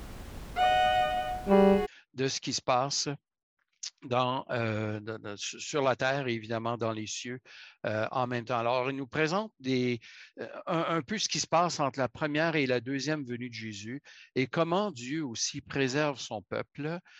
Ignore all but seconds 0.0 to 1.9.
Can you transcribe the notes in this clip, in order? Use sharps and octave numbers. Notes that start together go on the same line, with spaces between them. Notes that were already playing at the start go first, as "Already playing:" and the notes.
D#5 F#5
G3 F#4 G#4